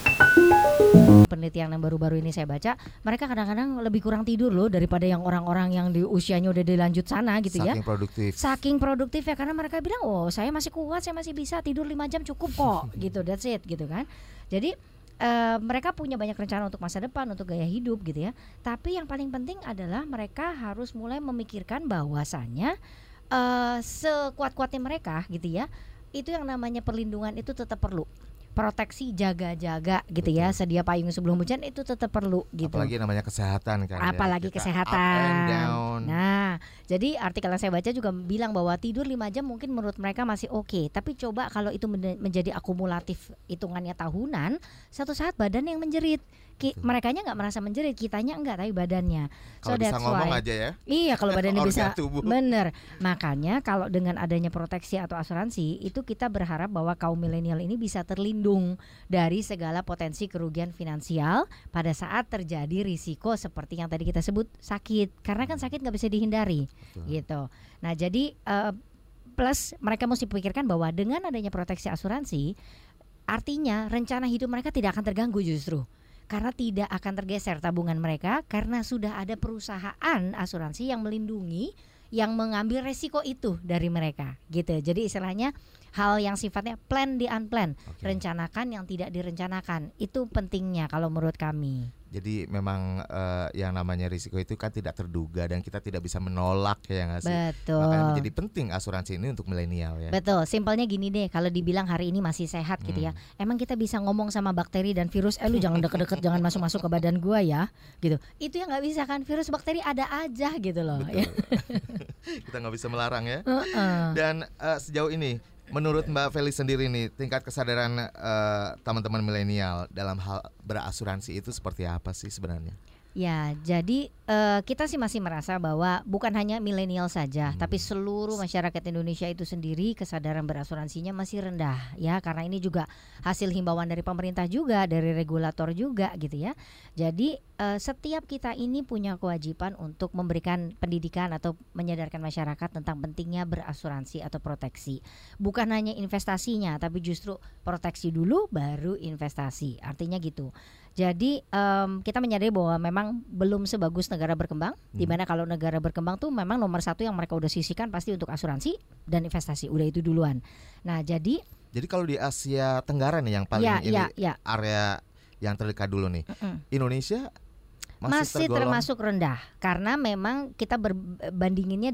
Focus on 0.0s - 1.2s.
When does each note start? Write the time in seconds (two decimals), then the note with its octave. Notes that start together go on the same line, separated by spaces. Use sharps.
0.06 E7
0.20 F#6
0.37 F4
0.51 G#5
0.64 D5
0.80 G#4
0.94 A#1
1.08 G#2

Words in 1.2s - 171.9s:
penelitian yang baru-baru ini saya baca, mereka kadang-kadang lebih kurang tidur loh daripada yang orang-orang yang di usianya udah dilanjut sana gitu Saking ya. Saking produktif. Saking produktif ya karena mereka bilang, "Oh, saya masih kuat, saya masih bisa tidur 5 jam cukup kok." gitu. That's it gitu kan. Jadi uh, mereka punya banyak rencana untuk masa depan, untuk gaya hidup gitu ya. Tapi yang paling penting adalah mereka harus mulai memikirkan bahwasannya uh, sekuat-kuatnya mereka gitu ya, itu yang namanya perlindungan itu tetap perlu proteksi jaga-jaga gitu ya sedia payung sebelum hujan itu tetap perlu gitu apalagi namanya kesehatan kan ya. apalagi ya. kesehatan nah jadi artikel yang saya baca juga bilang bahwa tidur 5 jam mungkin menurut mereka masih oke okay. tapi coba kalau itu menjadi akumulatif hitungannya tahunan satu saat badan yang menjerit ki, mereka nggak merasa menjerit, kitanya enggak tapi badannya. So kalau bisa ngomong why, aja ya. Iya, kalau badannya bisa. Tubuh. Bener. Makanya kalau dengan adanya proteksi atau asuransi itu kita berharap bahwa kaum milenial ini bisa terlindung dari segala potensi kerugian finansial pada saat terjadi risiko seperti yang tadi kita sebut sakit. Karena kan sakit nggak bisa dihindari, Betul. gitu. Nah, jadi uh, plus mereka mesti pikirkan bahwa dengan adanya proteksi asuransi artinya rencana hidup mereka tidak akan terganggu justru karena tidak akan tergeser tabungan mereka karena sudah ada perusahaan asuransi yang melindungi yang mengambil resiko itu dari mereka gitu. Jadi istilahnya hal yang sifatnya plan di unplan, okay. rencanakan yang tidak direncanakan. Itu pentingnya kalau menurut kami. Jadi memang uh, yang namanya risiko itu kan tidak terduga dan kita tidak bisa menolak ya nggak sih? Betul. Makanya menjadi penting asuransi ini untuk milenial ya. Betul. Simpelnya gini deh, kalau dibilang hari ini masih sehat gitu ya, Hmm. emang kita bisa ngomong sama bakteri dan virus, eh lu jangan deket-deket, jangan masuk-masuk ke badan gua ya, gitu. Itu yang nggak bisa kan, virus bakteri ada aja gitu loh. Betul. Ya. kita nggak bisa melarang ya. Heeh. Dan uh, sejauh ini, menurut Mbak Feli sendiri nih, tingkat kesadaran uh, teman-teman milenial dalam hal berasuransi itu seperti apa sih sebenarnya? Ya, jadi eh, kita sih masih merasa bahwa bukan hanya milenial saja, Hmm. tapi seluruh masyarakat Indonesia itu sendiri kesadaran berasuransinya masih rendah ya, karena ini juga hasil himbauan dari pemerintah juga, dari regulator juga gitu ya. Jadi eh, setiap kita ini punya kewajiban untuk memberikan pendidikan atau menyadarkan masyarakat tentang pentingnya berasuransi atau proteksi. Bukan hanya investasinya, tapi justru proteksi dulu baru investasi. Artinya gitu. Jadi em, kita menyadari bahwa memang belum sebagus negara berkembang, di mana kalau negara berkembang tuh memang nomor satu yang mereka udah sisihkan pasti untuk asuransi dan investasi, udah itu duluan. Nah jadi Jadi kalau di Asia Tenggara nih yang paling ya ini ya ya area yang terdekat dulu nih, Mm-mm. Indonesia masih, masih, termasuk rendah karena memang kita berbandinginnya